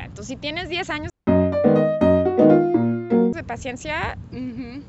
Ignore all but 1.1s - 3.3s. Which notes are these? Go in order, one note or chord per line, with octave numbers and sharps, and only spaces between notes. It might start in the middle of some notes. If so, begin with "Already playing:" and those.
F#2 D#5
D5
D#3 G#3 B3
D#5
F#2 D#5
F#4
D#3 G#3 B3 D#4
F4
A#2
F#3 A#3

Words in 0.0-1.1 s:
Entonces, si tienes 10 años